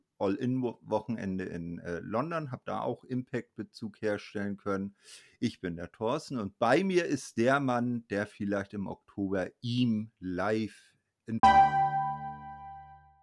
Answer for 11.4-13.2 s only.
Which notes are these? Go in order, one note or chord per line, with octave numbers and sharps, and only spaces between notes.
D2 G5 B5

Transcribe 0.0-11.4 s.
All-In-Wochenende in äh, London, habe da auch Impact-Bezug herstellen können. Ich bin der Thorsten und bei mir ist der Mann, der vielleicht im Oktober ihm live in